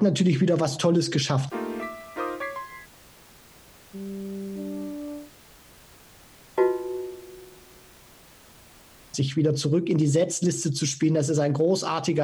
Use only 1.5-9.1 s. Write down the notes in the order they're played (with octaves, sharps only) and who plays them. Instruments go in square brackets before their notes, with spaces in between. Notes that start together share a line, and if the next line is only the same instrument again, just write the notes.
[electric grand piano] A3 A#3 D#4 F4 G4
E5 D6 B6
D#4 F4 A#4 C5 D6 D#6
C#5 D6 G#6 B6 C7
C6
[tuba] G3
[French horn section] D4
[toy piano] F4 F#4 B4 D#5 A5